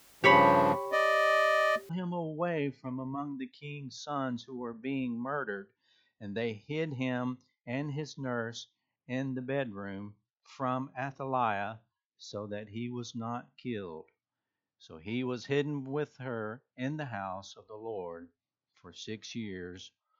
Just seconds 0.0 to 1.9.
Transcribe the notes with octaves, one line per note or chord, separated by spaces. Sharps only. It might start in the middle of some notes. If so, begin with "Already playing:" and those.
G2 C#3 F3 G4 C#5 B5
D5 D#5